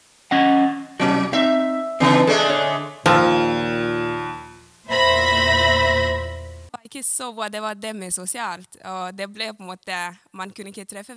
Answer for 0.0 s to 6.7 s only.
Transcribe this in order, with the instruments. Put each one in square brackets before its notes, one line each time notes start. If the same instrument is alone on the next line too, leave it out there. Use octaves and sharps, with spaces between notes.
[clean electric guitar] C#4 D#5 F#5
[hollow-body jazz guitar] C2 C#4 F#4 [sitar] F#3
[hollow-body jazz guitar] C4 D#4 [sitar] E5
[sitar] C#3 E3 [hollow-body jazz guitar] C4 D#4 A#5
[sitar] G#3 A3 D4 [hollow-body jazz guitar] A4
[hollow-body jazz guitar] D3 C#5
[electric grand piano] D#2 E6 [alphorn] A#2 [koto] F3
[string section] E2 A#2 C5 E5 B5 A#6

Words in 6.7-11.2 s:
var ikke så bra, det var det med sosialt. Og det ble på en måte Man kunne ikke treffe